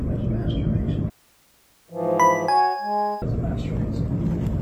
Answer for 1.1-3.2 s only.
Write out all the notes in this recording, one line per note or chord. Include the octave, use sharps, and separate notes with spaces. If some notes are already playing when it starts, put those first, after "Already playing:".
G#2 E3 F3
B5
F#4 C#5 G#5
G#3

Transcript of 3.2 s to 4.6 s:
as a master mason.